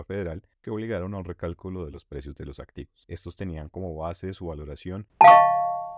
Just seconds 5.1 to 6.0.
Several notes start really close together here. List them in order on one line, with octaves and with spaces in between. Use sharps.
A5 F5 C#6 D#5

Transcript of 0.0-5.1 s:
Federal que obligaron a un recálculo de los precios de los activos. Estos tenían como base de su valoración